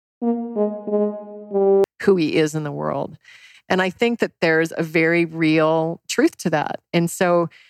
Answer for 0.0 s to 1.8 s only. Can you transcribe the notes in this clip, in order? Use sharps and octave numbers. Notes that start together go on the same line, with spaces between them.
A#3
G#3
G#3
G3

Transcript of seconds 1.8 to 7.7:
who he is in the world. And I think that there's a very real truth to that. And so,